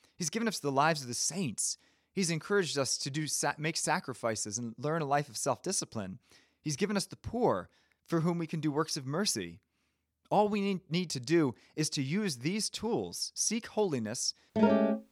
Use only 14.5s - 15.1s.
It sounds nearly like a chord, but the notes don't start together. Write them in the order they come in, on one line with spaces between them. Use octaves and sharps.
A3 G#3 A#4 C#4 G4